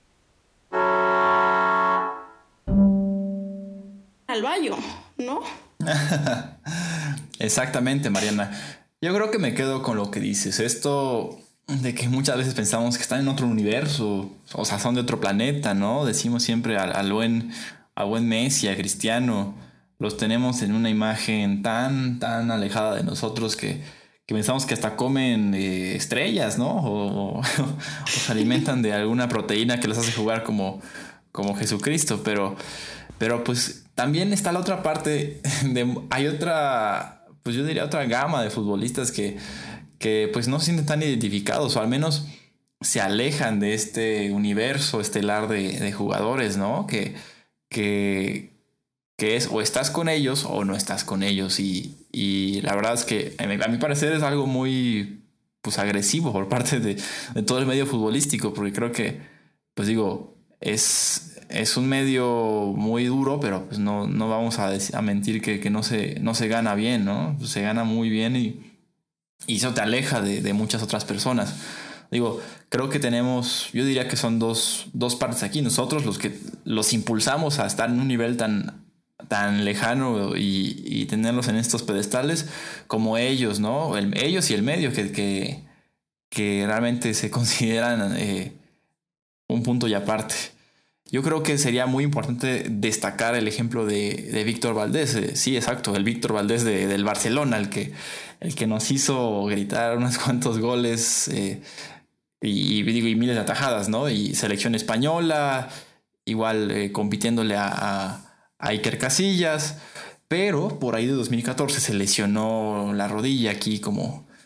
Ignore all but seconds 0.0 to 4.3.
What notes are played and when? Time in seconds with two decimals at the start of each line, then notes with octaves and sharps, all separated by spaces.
0.72 F#3 C#4 E4 F#4 A4
2.68 G3 A3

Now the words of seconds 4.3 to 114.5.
al baño, ¿no? Exactamente, Mariana. Yo creo que me quedo con lo que dices. Esto de que muchas veces pensamos que están en otro universo, o sea, son de otro planeta, ¿no? Decimos siempre al, buen, a buen Messi, a Cristiano, los tenemos en una imagen tan, tan alejada de nosotros que, que pensamos que hasta comen eh, estrellas, ¿no? O, se alimentan de alguna proteína que les hace jugar como, como Jesucristo, pero, pero pues también está la otra parte, de, hay otra, pues yo diría otra gama de futbolistas que, que pues no se sienten tan identificados, o al menos se alejan de este universo estelar de, de jugadores, ¿no? Que, que, que es o estás con ellos o no estás con ellos. Y, y la verdad es que a mi, parecer es algo muy pues agresivo por parte de, todo el medio futbolístico, porque creo que, pues digo, es, es un medio muy duro, pero pues no, no vamos a, a mentir que, que, no, se, no se gana bien, ¿no? se gana muy bien y, y eso te aleja de, de, muchas otras personas. Digo, creo que tenemos, yo diría que son dos, dos partes aquí. Nosotros los que los impulsamos a estar en un nivel tan tan lejano y, tenerlos en estos pedestales como ellos, ¿no? ellos y el medio que, que, realmente se consideran eh, un punto y aparte. Yo creo que sería muy importante destacar el ejemplo de, Víctor Valdés. Eh, sí, exacto, el Víctor Valdés del Barcelona, el que, el que nos hizo gritar unos cuantos goles eh, y, miles de atajadas, ¿no? Y selección española, igual compitiéndole a Iker Casillas. Pero por ahí de 2014 se lesionó la rodilla aquí como,